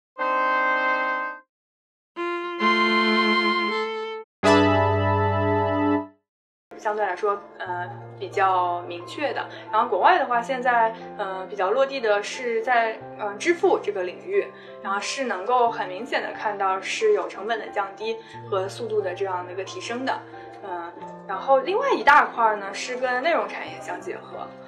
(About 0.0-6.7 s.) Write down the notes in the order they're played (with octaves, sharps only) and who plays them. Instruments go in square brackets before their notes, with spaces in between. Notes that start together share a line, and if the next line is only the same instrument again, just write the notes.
[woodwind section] C4 D4 D#4 C5
[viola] F4
[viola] A3 F4 [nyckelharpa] C6
[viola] A4
[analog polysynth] G2 D4 G#4 E5 A5 B5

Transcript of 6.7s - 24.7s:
相对来说，呃，比较明确的。然后国外的话，现在，呃，比较落地的是在，嗯，支付这个领域，然后是呢能够很明显的看到是有成本的降低和速度的这样的一个提升的，嗯。然后另外一大块呢是跟内容产业相结合，